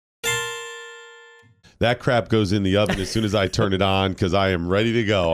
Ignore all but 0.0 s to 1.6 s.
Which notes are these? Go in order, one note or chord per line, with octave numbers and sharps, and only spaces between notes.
A#4 A5 C6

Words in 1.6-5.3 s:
That crap goes in the oven as soon as I turn it on because I am ready to go.